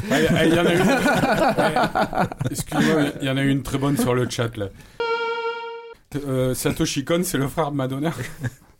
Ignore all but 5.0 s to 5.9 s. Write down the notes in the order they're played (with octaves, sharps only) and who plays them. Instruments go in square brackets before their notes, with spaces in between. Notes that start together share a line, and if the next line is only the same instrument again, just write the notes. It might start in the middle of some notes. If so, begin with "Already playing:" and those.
Already playing: [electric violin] A#4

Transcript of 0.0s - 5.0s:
Ah, Il y en a une. Ouais. Excuse-moi, il y en a une très bonne sur le chat là.